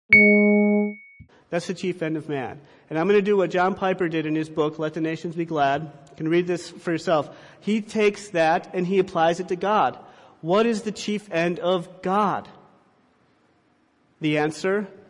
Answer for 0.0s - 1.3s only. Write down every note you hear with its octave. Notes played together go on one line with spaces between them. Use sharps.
G#3 C#7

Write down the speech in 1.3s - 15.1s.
That's the chief end of man. And I'm going to do what John Piper did in his book, Let the Nations Be Glad. You can read this for yourself. He takes that and he applies it to God. What is the chief end of God? The answer,